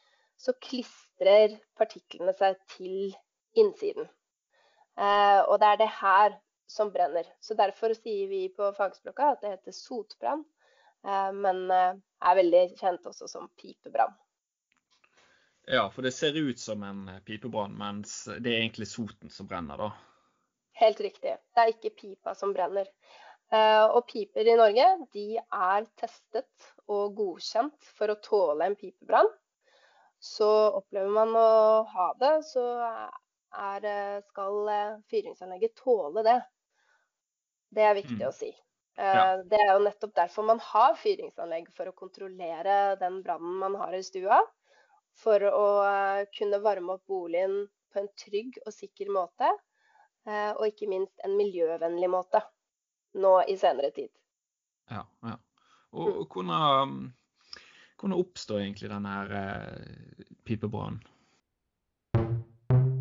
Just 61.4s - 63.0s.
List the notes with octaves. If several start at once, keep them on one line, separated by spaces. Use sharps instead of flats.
A#2
C3